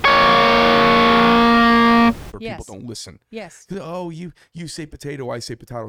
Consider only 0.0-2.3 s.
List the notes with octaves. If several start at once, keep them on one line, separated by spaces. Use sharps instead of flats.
A#3 C#5